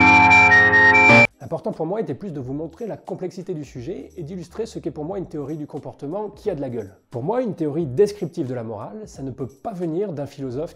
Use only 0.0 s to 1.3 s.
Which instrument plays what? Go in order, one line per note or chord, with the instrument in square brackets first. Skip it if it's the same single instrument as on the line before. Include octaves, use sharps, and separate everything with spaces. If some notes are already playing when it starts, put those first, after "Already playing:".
Already playing: [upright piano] F2 G#2 [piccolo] D7
[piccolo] D7
A#6
A#6
D7
[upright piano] A#2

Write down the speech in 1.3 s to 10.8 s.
L'important pour moi était plus de vous montrer la complexité du sujet et d'illustrer ce qu'est pour moi une théorie du comportement qui a de la gueule. Pour moi, une théorie descriptive de la morale, ça ne peut pas venir d'un philosophe